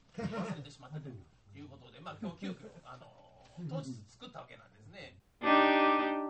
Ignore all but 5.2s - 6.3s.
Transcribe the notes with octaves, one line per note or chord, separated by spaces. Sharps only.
D4 D#4 G4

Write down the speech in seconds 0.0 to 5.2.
忘れてしまったということで、まあ今日急遽あの当日作ったわけなんですね。